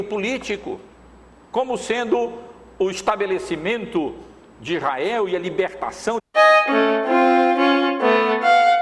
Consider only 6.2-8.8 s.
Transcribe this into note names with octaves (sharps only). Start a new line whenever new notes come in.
D#5 G#5
A3 C#4
C4 F4
C#4 F4
A3 B3
F5 F#5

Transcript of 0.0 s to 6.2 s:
político, como sendo o estabelecimento de Israel e a libertação